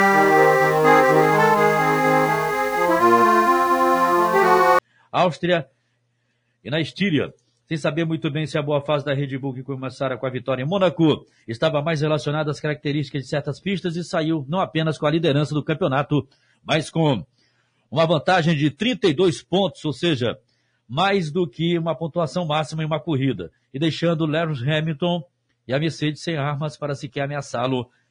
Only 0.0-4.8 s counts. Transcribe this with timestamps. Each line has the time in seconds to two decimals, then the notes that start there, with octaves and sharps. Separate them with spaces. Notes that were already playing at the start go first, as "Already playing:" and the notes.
Already playing: G3 G4
0.13 D#3
0.36 C4
0.60 D#3
0.84 C4 G#4
1.02 G4
1.08 D#3
1.15 G4
1.20 G#4
1.32 G#3
1.38 A4
1.56 D#3 G#4
1.79 C4
2.03 D#3
2.27 A3
2.51 C4
2.75 F3
2.88 E4
2.99 A#2 F4
3.23 A3
3.46 C4
3.70 C4
3.94 F3
4.18 A3
4.33 G4
4.42 F3 F#4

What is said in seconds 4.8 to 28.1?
Áustria e na Estíria sem saber muito bem se a boa fase da Red Bull que começara com a vitória em Mônaco estava mais relacionada às características de certas pistas e saiu não apenas com a liderança do campeonato, mas com uma vantagem de 32 pontos, ou seja, mais do que uma pontuação máxima em uma corrida, e deixando Lewis Hamilton e a Mercedes sem armas para sequer ameaçá-lo